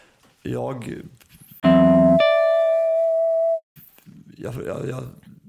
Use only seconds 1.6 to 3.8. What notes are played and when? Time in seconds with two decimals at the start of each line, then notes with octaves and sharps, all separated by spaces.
1.64 E2 F#3 C4 E5
2.20 D5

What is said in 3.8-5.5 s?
jag, jag, jag